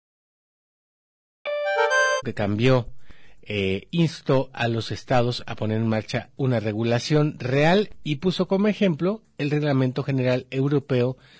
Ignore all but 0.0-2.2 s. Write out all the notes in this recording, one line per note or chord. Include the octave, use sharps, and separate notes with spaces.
D5
G5
A4 A#4 G5
C5 G6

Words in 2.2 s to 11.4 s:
que cambió, eh, instó a los estados a poner en marcha una regulación real y puso como ejemplo el Reglamento General Europeo